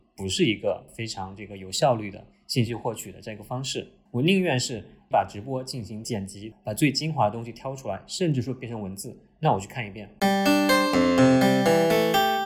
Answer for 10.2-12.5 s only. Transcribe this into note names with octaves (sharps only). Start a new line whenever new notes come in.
G3
D4
C5
F2
C3
G3
E3
A3
G4